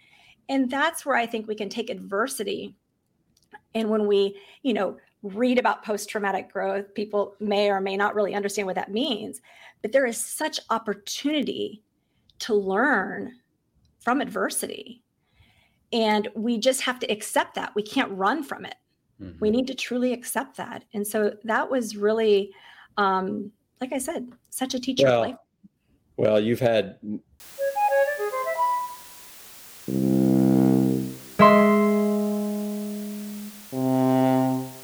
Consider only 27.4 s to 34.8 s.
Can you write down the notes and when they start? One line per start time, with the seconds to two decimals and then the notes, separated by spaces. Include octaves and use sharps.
27.59 C#5
27.76 G#5
27.90 C#5
28.06 D5
28.18 G#4
28.31 C5
28.45 E5
28.57 B5
29.88 C2
31.39 G#3 E5 C6
33.74 C3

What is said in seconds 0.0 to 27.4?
And that's where I think we can take adversity. And when we, you know, read about post traumatic growth, people may or may not really understand what that means. But there is such opportunity to learn from adversity. And we just have to accept that. We can't run from it. Mm-hmm. We need to truly accept that. And so that was really, um, like I said, such a teacher well, Well, you've had